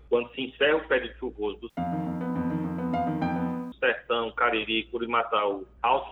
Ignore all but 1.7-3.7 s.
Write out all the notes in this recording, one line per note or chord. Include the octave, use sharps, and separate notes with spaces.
F2 F5
D#3
F2
B3
F2
D#3
F2
B3
F2 F5
D#3
F2 G5
B3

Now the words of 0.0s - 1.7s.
quando se encerra o período chuvoso do